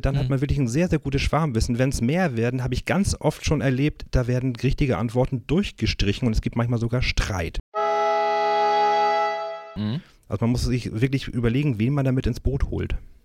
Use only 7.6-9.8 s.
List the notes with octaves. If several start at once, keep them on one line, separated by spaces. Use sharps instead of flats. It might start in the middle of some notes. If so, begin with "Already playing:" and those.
G#4 E5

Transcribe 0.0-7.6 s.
dann mhm. hat man wirklich ein sehr, sehr gutes Schwarmwissen. Wenn es mehr werden, habe ich ganz oft schon erlebt, da werden richtige Antworten durchgestrichen und es gibt manchmal sogar Streit.